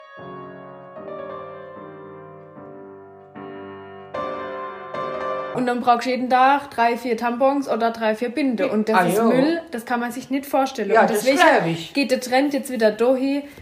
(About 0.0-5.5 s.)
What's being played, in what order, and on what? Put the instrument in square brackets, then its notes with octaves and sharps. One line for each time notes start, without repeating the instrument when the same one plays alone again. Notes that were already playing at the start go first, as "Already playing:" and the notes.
Already playing: [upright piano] C#5 D#5
D2 C#3 F#3
G2 D#3 G3 D#5
D5
C#5
C5 D5
G2 D#3 G3
G2 D3 G3
G2 D3 G3
D2 D3 G3 C5 D5
D2 D3 G3 C5 D5
D#5
C5 D5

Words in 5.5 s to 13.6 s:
Und dann brauchst du jeden Tag drei, vier Tampons oder drei, vier Binde. Und das Ah, ist jo. Müll, das kann man sich nicht vorstellen. Ja, und das deswegen ich. geht der Trend jetzt wieder dahin,